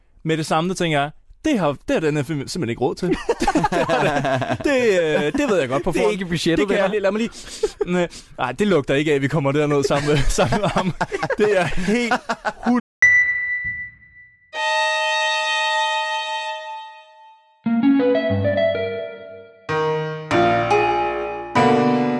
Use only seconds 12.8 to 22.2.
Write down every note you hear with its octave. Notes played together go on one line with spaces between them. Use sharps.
B6
D#5 A5
A#3
C#4
B4
E5
G2
D5
E5
A#4
D#3
A#1 F3 F5
G#4
B2 D3 A#3 B5